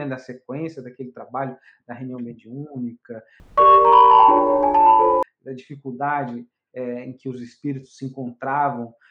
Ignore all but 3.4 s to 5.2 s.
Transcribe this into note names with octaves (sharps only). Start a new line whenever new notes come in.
G4 A#4 D5 C#6
A#5
B5
A5
G5
D4 F4 G#4 C#5
G#5
A5
B5
F4 A4 C5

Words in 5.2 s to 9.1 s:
da dificuldade é, em que os espíritos se encontravam,